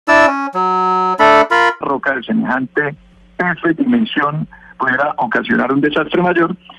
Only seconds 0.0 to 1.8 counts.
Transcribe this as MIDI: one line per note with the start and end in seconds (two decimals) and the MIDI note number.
0.08 0.26 62
0.08 0.26 64
0.08 0.26 74
0.08 0.26 88
0.27 0.47 61
0.54 1.14 54
1.19 1.42 57
1.19 1.42 62
1.19 1.42 69
1.19 1.42 83
1.51 1.69 65
1.51 1.69 70
1.51 1.69 83